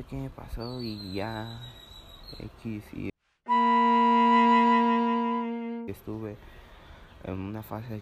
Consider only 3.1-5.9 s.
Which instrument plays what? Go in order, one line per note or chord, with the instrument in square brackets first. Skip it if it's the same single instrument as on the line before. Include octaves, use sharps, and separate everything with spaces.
[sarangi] A#3 [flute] B5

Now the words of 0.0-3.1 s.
qué me pasó y ya X y